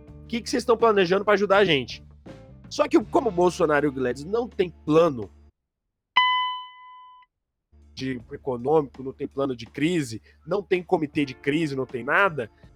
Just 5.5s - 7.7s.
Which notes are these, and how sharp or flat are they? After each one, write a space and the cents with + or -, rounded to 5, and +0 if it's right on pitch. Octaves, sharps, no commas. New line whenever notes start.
B5 +30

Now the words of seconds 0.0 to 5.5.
o que, que vocês estão planejando para ajudar a gente? Só que como o Bolsonaro e o Guedes não tem plano